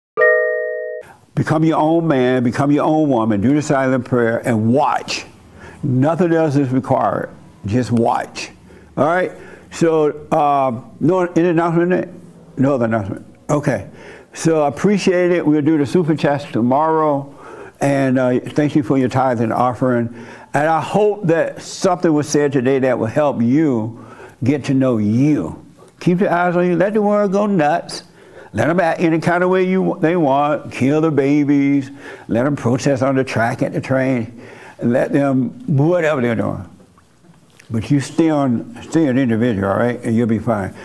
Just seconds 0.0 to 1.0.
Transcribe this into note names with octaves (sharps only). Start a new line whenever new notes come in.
A4 B4 D#5 A#6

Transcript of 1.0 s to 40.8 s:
Become your own man, become your own woman, do the silent prayer, and watch. Nothing else is required. Just watch. All right? So, uh, no any announcement? No other announcement. Okay. So I appreciate it. We'll do the super chats tomorrow. And uh, thank you for your tithe and offering. And I hope that something was said today that will help you get to know you. Keep your eyes on you. Let the world go nuts. Let them act any kind of way you, they want, kill the babies, let them protest on the track at the train, let them whatever they're doing. But you stay on, stay an individual, all right, and you'll be fine.